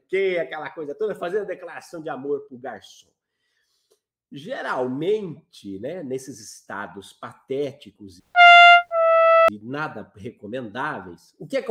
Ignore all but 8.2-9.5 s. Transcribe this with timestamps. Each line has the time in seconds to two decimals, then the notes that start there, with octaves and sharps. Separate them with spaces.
8.37 F5
8.93 E5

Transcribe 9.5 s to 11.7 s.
e nada recomendáveis, o que é que